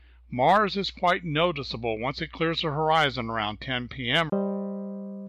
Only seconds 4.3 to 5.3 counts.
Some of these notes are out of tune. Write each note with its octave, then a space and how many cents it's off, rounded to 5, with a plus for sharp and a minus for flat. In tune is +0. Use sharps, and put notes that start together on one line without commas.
G3 +10 C5 +0 D#5 +0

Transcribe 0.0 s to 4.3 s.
Mars is quite noticeable once it clears the horizon around 10 p.m.